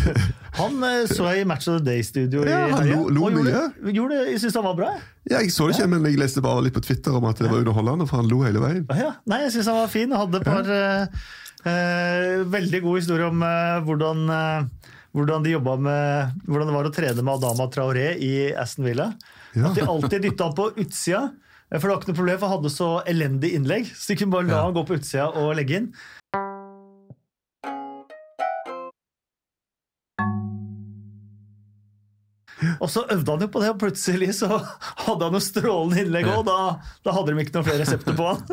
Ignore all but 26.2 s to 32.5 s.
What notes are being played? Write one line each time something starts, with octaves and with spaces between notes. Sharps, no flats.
G3
C#3 B3 C#4 G#4
D#5
D#5 E5 F#5 G5
F3 C4 C5
G#2 G3 G#3 C#6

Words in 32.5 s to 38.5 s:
Og så øvde han jo på det, og plutselig så hadde han noe strålende innlegg òg. Da, da hadde de ikke noen flere resepter på han.